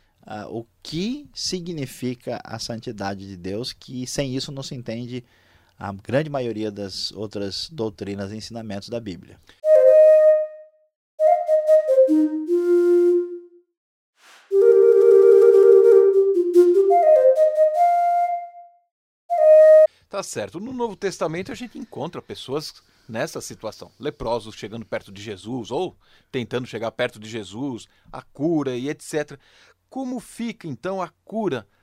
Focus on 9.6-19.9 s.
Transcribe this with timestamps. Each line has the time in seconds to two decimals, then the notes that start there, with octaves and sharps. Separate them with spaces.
9.64 D#5
9.76 C5
9.86 D#5
11.20 D#5
11.27 F5
11.47 D#5
11.67 D#5
11.88 C5
12.08 D#4
12.48 F4
14.52 G4
14.62 A#4
14.72 G4
14.82 A#4
14.92 G4
15.02 A#4
15.12 G4
15.22 A#4
15.32 G4
15.42 A#4
15.52 G4
15.63 A#4
15.72 G4
15.83 A#4
15.92 G4
16.13 G4
16.35 F4
16.54 F4
16.75 G4
16.90 F5
17.03 D#5
17.16 C5
17.36 D#5
17.56 D#5
17.76 F5
19.30 F5
19.38 D#5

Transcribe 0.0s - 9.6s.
uh, o que significa a santidade de Deus, que sem isso não se entende a grande maioria das outras doutrinas e ensinamentos da Bíblia.